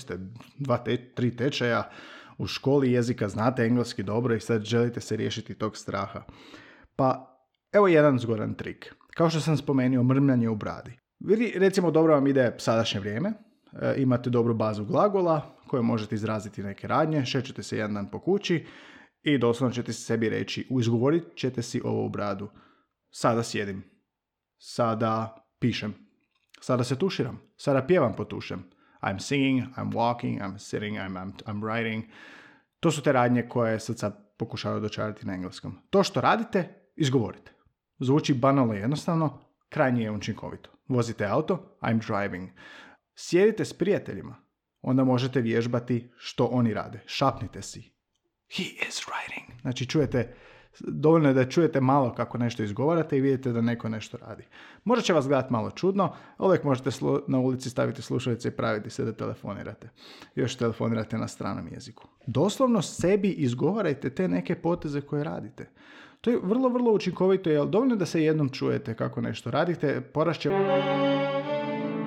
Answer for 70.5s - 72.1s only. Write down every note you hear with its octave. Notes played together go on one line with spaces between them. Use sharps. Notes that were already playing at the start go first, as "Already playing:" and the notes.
Already playing: D3 G3
C#4
C#3 E3 A3 D4